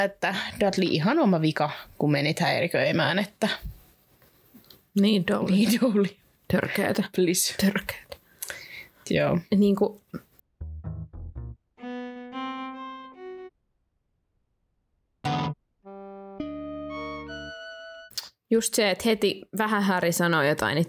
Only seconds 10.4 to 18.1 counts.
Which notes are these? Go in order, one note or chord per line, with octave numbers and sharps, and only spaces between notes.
D#2
D#2 G#2 D#3 E3
D#1 E2
C2 A#2
B3
C4
C5
F#4
E2 D3 B3
G3
D2 D4 D#5
A#4 C#6
E5 F#6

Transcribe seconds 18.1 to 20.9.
just se, että heti vähän Häri sanoo jotain, niin